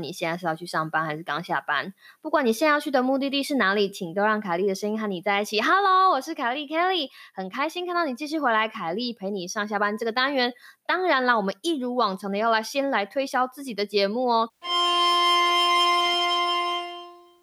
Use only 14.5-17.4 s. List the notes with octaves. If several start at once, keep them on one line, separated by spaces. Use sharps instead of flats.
F4 C6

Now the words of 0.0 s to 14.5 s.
你现在是要去上班还是刚下班？不管你现在要去的目的地是哪里，请都让凯莉的声音和你在一起。Hello，我是凯莉 Kelly，很开心看到你继续回来。凯莉陪你上下班这个单元，当然啦，我们一如往常的要来先来推销自己的节目哦。